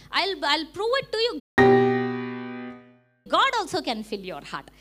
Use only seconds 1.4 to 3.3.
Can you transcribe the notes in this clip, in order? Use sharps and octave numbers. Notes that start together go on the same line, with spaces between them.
B2 G4 A#6